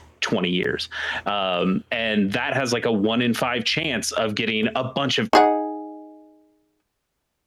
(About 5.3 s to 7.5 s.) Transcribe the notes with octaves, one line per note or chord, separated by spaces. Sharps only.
D#4 G#4 F#5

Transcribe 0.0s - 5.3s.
20 years. Um, and that has like a one in five chance of getting a bunch of